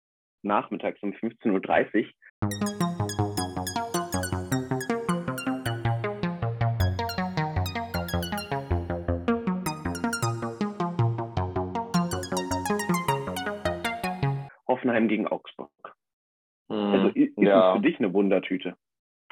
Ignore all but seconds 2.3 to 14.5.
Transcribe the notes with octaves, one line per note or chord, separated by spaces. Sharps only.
G#2
A#6
G#3 G#6
F3 A#6
G#2
G#6
G#2
F#2 G#6
F#2
G#6
A#3
F3 F#6
F#2 G#6
F#6
F#2
C3 A#6
C3
G#6
A#3
F3 F#6
C3
F6
C3
A#2 F#6
A#2
G#3
F3
A#2
A#2
F#2 G#6
A#3
F6
F#3
D#3
F#2
D#6
A#3
F2 F6
F2 G#6
F#6
G#3
F6
C#3
F2
F2
F2
A#3
F#3
D#3 D#6
F2
F6
A#3
F6
A#2 D#6
A#2
G#3
F3
A#2
A#2
F#2
F#2
A#3
F3 F6
F#2 F#6
G#6
F#2 A#5
F#2 A#5
G#3 G#5
A#5
F3 C6
C#3 A#5
F#2
F#5
G#3
F2 D#5
A#3 F5
F#3 G#5
C#3